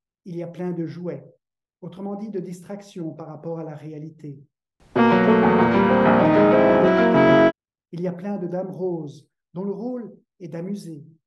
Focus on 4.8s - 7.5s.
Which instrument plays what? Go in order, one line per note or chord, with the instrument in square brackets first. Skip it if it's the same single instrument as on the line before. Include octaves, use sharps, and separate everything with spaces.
[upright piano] B2 [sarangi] A#3
[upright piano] F#3
[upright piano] A3 [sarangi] A#3
[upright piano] E2
A#2
G3
C4
A#1
[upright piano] D#3 [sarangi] D#4
[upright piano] G#3
[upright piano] C4 [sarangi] E4
[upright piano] F#2
[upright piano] F#3 [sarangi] E4
[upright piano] A#3
[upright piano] C#3 [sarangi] E4
[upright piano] C#3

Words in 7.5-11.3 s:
Il y a plein de dames roses dont le rôle est d'amuser,